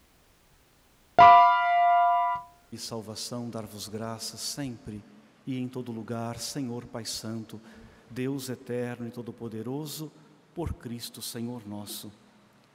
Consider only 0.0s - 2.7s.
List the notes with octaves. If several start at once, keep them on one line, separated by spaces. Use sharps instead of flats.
F5 B5 D6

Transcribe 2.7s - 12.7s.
e salvação dar-vos graças sempre e em todo lugar, Senhor Pai Santo, Deus eterno e todo-poderoso, por Cristo Senhor nosso.